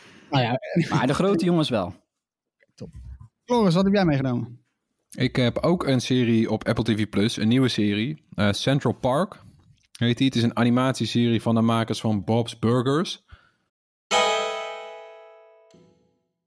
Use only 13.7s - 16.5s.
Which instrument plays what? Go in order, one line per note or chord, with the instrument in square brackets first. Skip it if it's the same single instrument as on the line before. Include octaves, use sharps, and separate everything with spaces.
[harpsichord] A4 B4 D#5 E5 G5 G#5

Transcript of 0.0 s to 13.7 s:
Nou ja. Maar de grote jongens wel. Top. Floris, wat heb jij meegenomen? Ik heb ook een serie op Apple TV Plus, een nieuwe serie. Uh, Central Park heet die. Het is een animatieserie van de makers van Bob's Burgers.